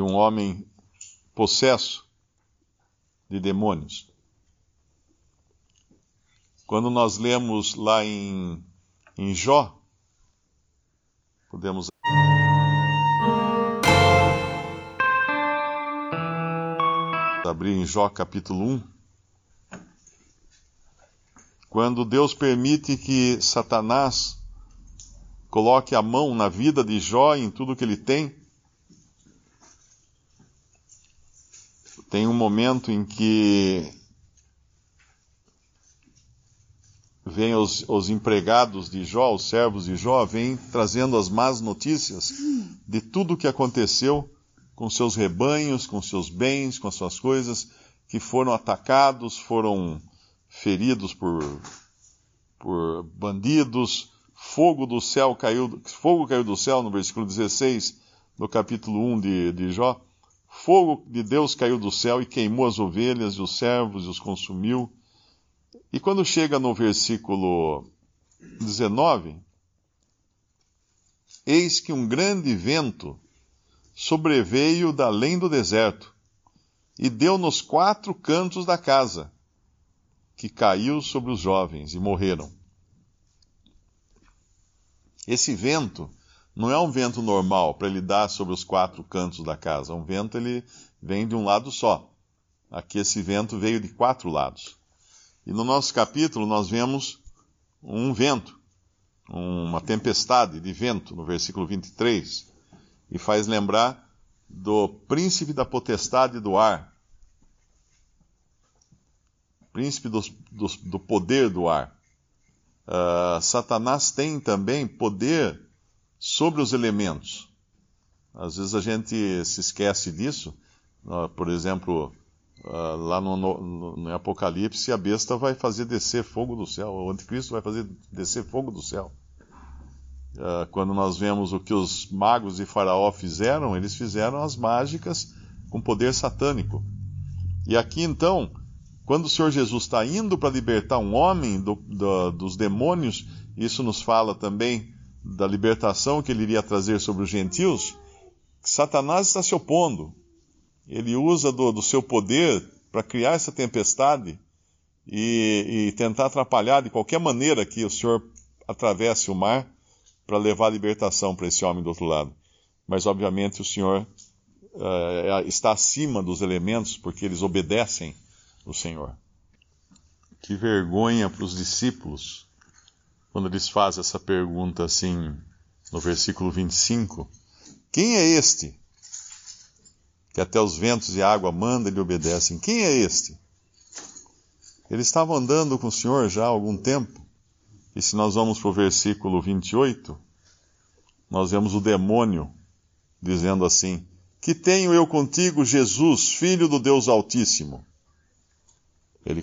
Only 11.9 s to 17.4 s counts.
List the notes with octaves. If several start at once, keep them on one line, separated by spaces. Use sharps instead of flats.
G#2 D3 A#5
G#3 A#3
F#1 E3 A4 C5 F5
C5
D4
E3
C#6
E4